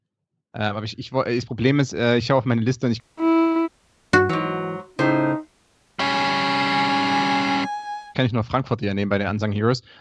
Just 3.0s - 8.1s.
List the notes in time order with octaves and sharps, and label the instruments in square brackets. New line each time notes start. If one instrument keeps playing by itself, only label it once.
[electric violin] E4
[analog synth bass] G2 [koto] F#4
[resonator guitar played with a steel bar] G#2 F#3 [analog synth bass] E3
[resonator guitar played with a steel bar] A2 C5 [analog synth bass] C#3 [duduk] D#4
[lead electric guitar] G3 C#4 [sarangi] G#5